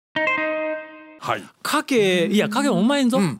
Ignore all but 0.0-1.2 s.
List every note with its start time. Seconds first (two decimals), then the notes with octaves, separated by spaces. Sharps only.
0.16 D#4
0.27 C5
0.38 D#4